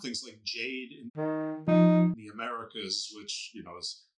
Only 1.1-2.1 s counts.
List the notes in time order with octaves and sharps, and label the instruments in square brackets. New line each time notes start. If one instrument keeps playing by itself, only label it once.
[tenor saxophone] D#3
[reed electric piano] F3 [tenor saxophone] D#4